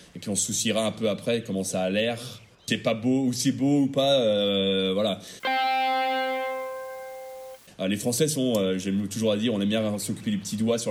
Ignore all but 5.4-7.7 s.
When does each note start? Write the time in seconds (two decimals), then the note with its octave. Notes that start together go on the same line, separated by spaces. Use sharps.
5.45 C5 G5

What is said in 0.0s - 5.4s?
et puis on se souciera un peu après comment ça a l'air c'est pas beau ou c'est beau ou pas euh, voilà